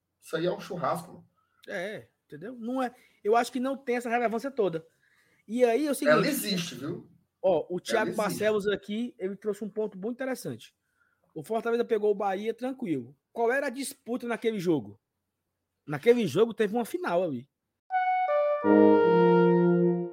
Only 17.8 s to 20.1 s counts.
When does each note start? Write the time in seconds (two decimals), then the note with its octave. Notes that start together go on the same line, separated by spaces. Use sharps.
17.92 F#5
18.28 D5
18.65 G#2 A#4
19.04 F3